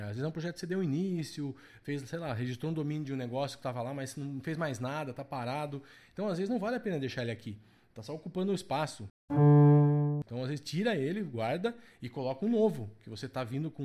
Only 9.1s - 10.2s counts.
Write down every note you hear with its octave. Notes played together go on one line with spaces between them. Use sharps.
D3